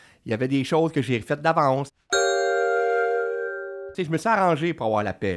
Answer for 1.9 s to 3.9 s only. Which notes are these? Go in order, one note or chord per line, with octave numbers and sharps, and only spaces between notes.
G4 A#4 C#5 F5 F6 G6